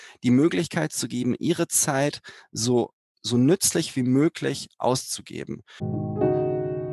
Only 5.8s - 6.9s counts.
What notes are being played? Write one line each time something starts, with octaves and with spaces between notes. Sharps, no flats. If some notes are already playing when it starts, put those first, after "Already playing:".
Already playing: G#2 B2 D#3 F#4
D#3
G#4
C#3 D#4 F#4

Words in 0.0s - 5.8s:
die Möglichkeit zu geben, ihre Zeit so so nützlich wie möglich auszugeben